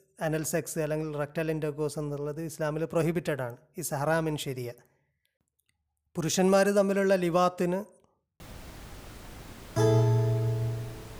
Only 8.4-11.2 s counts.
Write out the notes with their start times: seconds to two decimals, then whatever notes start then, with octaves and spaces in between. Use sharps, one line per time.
9.76 A#2 E4 G#4 A4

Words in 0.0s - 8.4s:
അനൽ സെക്സ് അല്ലെങ്കിൽ റെക്ടൽ ഇൻഡോക്കോസ് എന്നുള്ളത് ഇസ്ലാമിൽ പ്രൊഹിബിറ്റഡ് ആണ്. ഈ സഹറാമിൻ ശരിയ പുരുഷന്മാർ തമ്മിലുള്ള ലിവാത്തിന്